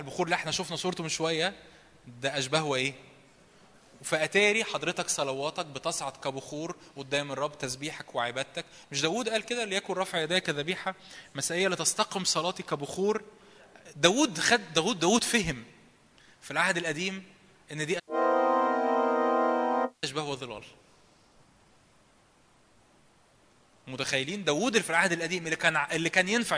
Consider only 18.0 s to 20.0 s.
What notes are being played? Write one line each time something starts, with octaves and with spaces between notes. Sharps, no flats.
B3 C4 E4 A#4 C5 D#5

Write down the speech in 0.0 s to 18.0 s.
البخور اللي إحنا شفنا صورته من شوية ده اشبهه إيه؟ فأتاري حضرتك صلواتك بتصعد كبخور قدام الرب تسبيحك وعبادتك. مش داوود قال كده؟ ليكن رفع يداي كذبيحه مسائية لتستقم صلاتي كبخور. داوود خد داوود داوود فهم في العهد القديم إن دي